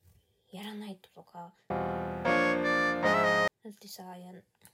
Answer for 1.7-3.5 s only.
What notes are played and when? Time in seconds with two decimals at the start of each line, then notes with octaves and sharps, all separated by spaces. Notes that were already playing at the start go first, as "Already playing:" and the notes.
Already playing: E2 B2 G3 C4 F4
2.25 F3 A#3 D4 F4 C#5
2.64 D5
3.03 G#2 F3 G#3 D#5
3.14 E5
3.24 D#5